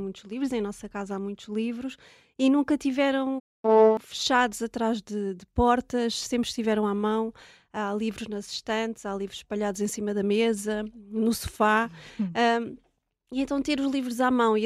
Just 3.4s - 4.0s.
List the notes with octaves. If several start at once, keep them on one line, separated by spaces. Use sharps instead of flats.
A3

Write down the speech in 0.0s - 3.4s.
muitos livros, em nossa casa há muitos livros, e nunca tiveram